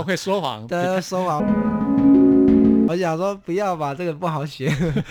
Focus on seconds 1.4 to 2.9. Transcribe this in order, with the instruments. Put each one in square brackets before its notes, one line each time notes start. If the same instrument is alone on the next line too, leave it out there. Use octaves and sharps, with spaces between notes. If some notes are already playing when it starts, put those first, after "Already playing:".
Already playing: [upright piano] G#3 B3
[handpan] A3
A3
C#4
C#4
F#4
A3
A3
A3